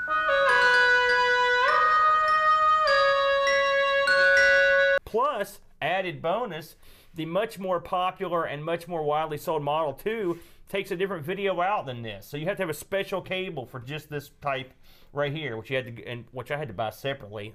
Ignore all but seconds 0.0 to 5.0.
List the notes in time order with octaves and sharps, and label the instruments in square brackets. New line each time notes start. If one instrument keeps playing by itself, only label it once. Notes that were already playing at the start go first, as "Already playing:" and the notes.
Already playing: [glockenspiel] F#6
[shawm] D#5
C#5
[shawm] B4 [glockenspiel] G#6
[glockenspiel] F#6
G#6
G#6
[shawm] D#5 [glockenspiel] A#6
[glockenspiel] A#6
[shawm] C#5 [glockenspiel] G#6
[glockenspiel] B6
[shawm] C#5 [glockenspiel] F#6
[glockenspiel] B6